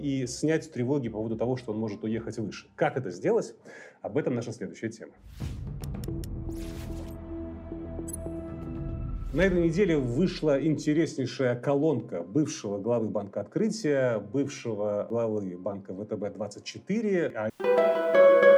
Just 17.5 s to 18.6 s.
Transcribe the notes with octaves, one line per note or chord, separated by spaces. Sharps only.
G4 B4
E4 E5
B4
E4 C#5
B4
C#5